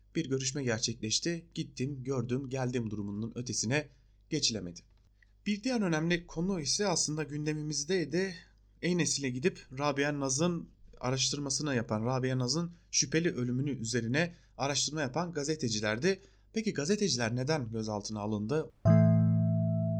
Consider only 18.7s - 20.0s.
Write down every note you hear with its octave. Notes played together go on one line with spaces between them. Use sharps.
A2 E3 A3 E5